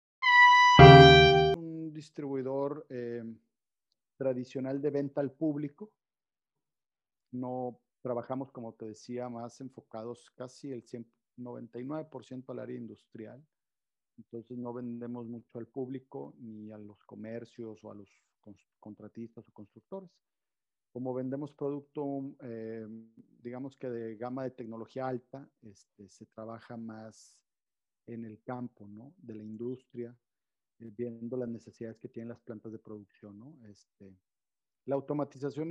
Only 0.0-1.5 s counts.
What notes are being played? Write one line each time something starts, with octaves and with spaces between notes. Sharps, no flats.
B5
D#2 C#3 G4 F5 G5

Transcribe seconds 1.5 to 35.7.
un distribuidor eh, tradicional de venta al público. No trabajamos, como te decía, más enfocados casi el 99% al área industrial. Entonces no vendemos mucho al público ni a los comercios o a los contratistas o constructores. Como vendemos producto, eh, digamos que de gama de tecnología alta, este, se trabaja más en el campo ¿no? de la industria, viendo las necesidades que tienen las plantas de producción, ¿no? Este, la automatización